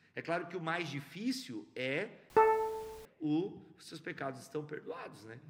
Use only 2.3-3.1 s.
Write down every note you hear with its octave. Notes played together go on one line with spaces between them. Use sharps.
A4